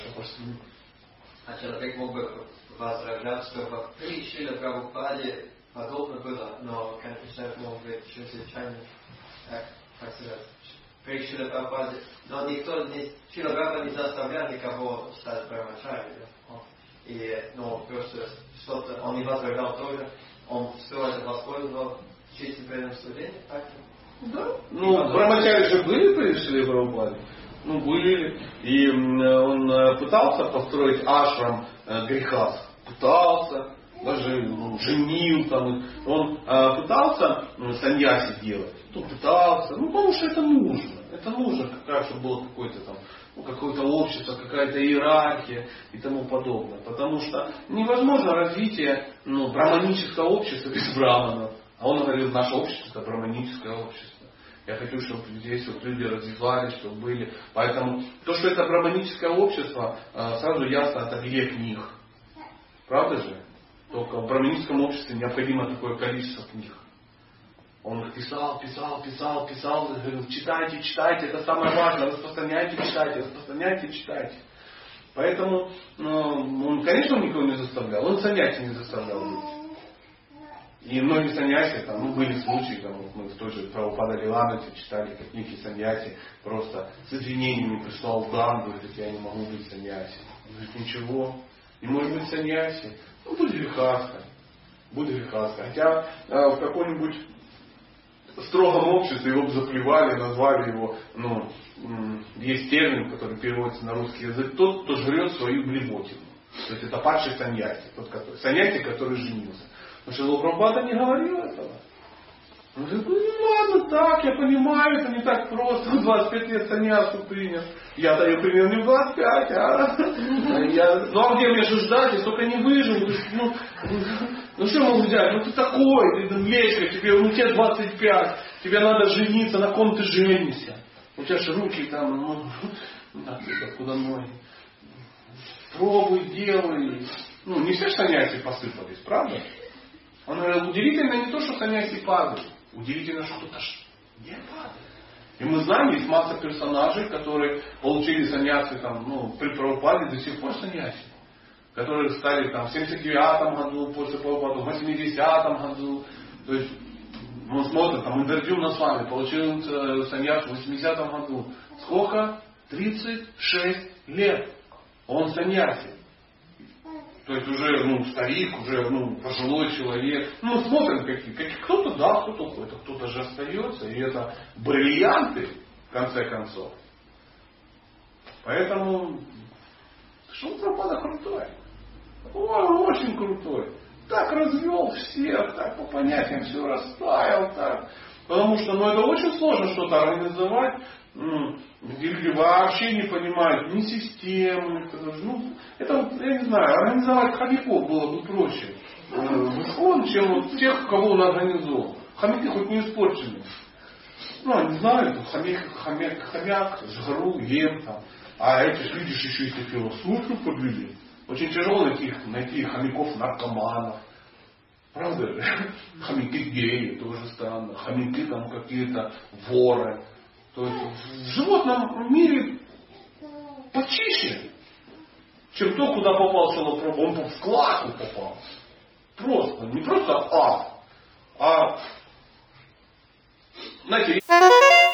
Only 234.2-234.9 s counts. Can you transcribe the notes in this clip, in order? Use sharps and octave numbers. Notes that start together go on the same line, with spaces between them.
F4
F#4
B4
C#5
F5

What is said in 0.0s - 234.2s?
вопрос. А человек мог бы возражать, что в притче Прабхупаде подобно было, но, конечно, это может быть чрезвычайно, так, как сказать, притче Прабхупаде. Но никто не, Чилабраба не заставлял никого стать брамачари. И, ну, просто что-то, он не возражал тоже, он все это воспользовал честь и преданность служения, так? Да. Ну, брамачари же были пришли в Прабхупаде? ну, были. И он э, пытался построить ашрам э, греха. Пытался. Даже ну, женил там. Он э, пытался саньяси делать. Ну, пытался. Ну, потому что это нужно. Это нужно, как чтобы было какое-то там ну, какое-то общество, какая-то иерархия и тому подобное. Потому что невозможно развитие ну, браманического общества без браманов. А он говорил, наше общество это браманическое общество. Я хочу, чтобы здесь вот люди развивались, чтобы были. Поэтому то, что это браманическое общество, э, сразу ясно, это грех них. Правда же? Только в браманическом обществе необходимо такое количество книг. Он их писал, писал, писал, писал, говорил, читайте, читайте, это самое важное, распространяйте, читайте, распространяйте, читайте. Поэтому, ну, он, конечно, он никого не заставлял, он занятия не заставлял быть. И многие саньяси, там, ну, были случаи, там, вот мы тоже про Упада Лиланати читали, как некий саньяси просто с извинениями прислал Дан, говорит, я не могу быть саньяси. Он говорит, ничего, не может быть саньяси. Ну, будь грехаска, будь грехаска. Хотя э, в какой-нибудь строгом обществе его заплевали, назвали его, ну, есть термин, который переводится на русский язык, тот, кто жрет свою блевотину. То есть это падший саньяси, тот, который, саньяси, который женился. Потому что Лапрапада не говорил этого. Он говорит, ну ладно так, я понимаю, это не так просто. 25 лет саньясу принял. Я даю пример не в 25, а я, ну а где мне же ждать, я столько не выжил. Ну, ну что могу взять? Ну ты такой, ты млечка, тебе, ну тебе 25, тебе надо жениться, на ком ты женишься. У тебя же руки там, ну, да, куда ноги. Пробуй, делай. Ну, не все саняси посыпались, правда? Он говорил, удивительно не то, что саняси падают. Удивительно, что кто-то не падает. И мы знаем, есть масса персонажей, которые получили саньясы там, ну, при Прабхупаде до сих пор саньяси. Которые стали там в 79 году, после Прабхупада, в 80 году. То есть мы смотрим, там Индердюм вами получил э, саньяс в 80 году. Сколько? 36 лет. Он саньяси. То есть уже ну, старик, уже ну, пожилой человек. Ну, смотрим, какие. какие кто-то да, кто-то уходит, а кто-то же остается. И это бриллианты, в конце концов. Поэтому что Прабхада крутой. Ой, очень крутой. Так развел всех, так по понятиям все расставил, так. Потому что ну, это очень сложно что-то организовать или вообще не понимают ни системы. Ну, это, я не знаю, организовать хомяков было бы проще э, чем вот тех, кого он организовал. Хомяки хоть не испорчены. Ну, не знаю, хомяк, хомяк, хомяк, жру, ем там. А эти, видишь, еще и философию подвели. Очень тяжело найти, найти хомяков-наркоманов. Правда же? Хомяки геи тоже странно. Хомяки там какие-то воры. То есть в животном мире почище, чем то, куда попал Шалопрабhu. Он в классу попал. Просто. Не просто А, а знаете,